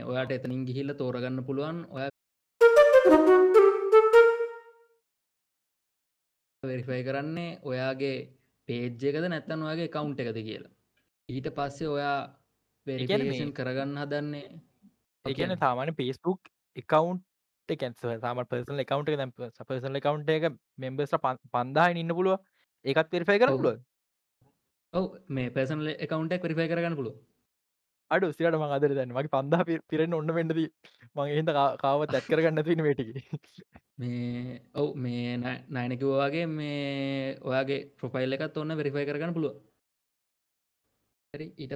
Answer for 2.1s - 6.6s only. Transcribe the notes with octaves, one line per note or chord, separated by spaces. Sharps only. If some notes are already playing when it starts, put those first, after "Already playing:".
A#4
D5
C5
F#4
D#4
F#4
A4
G4
A4
A#4